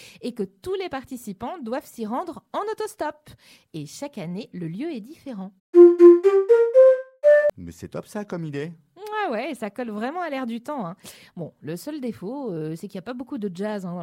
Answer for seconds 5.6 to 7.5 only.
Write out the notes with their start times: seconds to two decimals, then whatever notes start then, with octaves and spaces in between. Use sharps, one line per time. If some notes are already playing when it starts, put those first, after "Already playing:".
5.75 F4
5.99 F4
6.24 G4
6.49 A#4
6.74 C5
7.24 D5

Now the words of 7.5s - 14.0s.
Mais c'est top ça comme idée. Ah ouais, ça colle vraiment à l'air du temps. hein. Bon, le seul défaut, euh, c'est qu'il n'y a pas beaucoup de jazz hein, dans